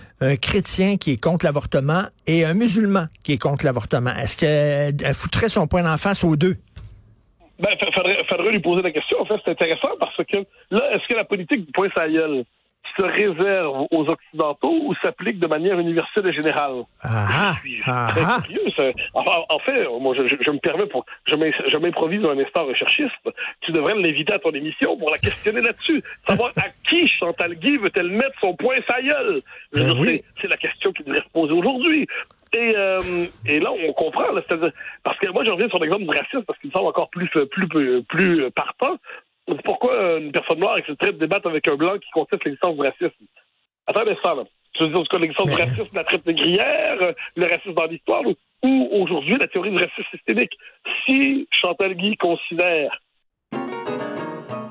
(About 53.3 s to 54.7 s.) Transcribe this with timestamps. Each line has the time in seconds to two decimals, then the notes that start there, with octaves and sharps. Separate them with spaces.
53.53 A#3 C4 F4 G4 C#5
53.68 F#4 A#4
53.86 F2 A#2 D3 B3 G#4 A4
53.98 F#3 G#3 A#3 D4
54.16 D#3 F3 F#3 A#3 D#4
54.49 B2 A3 D#5